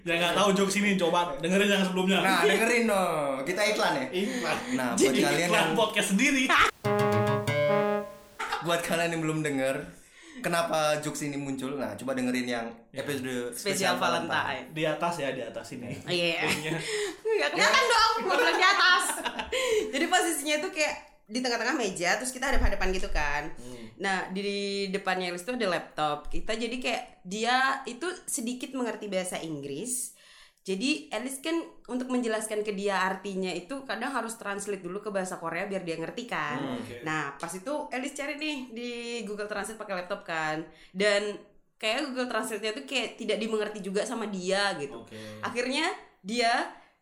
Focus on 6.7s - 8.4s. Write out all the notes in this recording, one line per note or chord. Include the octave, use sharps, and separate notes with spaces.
C#3 G#3
C#3
A2
C#3
D3
G#3